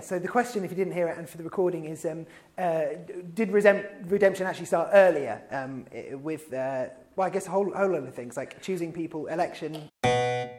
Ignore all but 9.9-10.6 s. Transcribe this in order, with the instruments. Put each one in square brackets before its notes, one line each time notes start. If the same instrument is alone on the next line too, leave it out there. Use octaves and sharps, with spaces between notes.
[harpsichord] B2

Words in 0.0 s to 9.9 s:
So the question, if you didn't hear it, and for the recording, is um, uh, did redemption actually start earlier um, with, uh, well, I guess a whole, whole lot of things like choosing people, election,